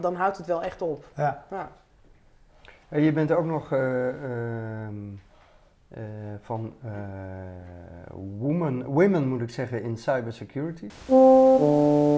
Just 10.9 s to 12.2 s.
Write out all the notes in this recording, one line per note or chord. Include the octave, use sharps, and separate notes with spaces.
C4
D3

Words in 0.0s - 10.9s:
dan houdt het wel echt op. Ja. Ja. Je bent ook nog eh, ehm, eh, van eh, women, women, moet ik zeggen, in cybersecurity.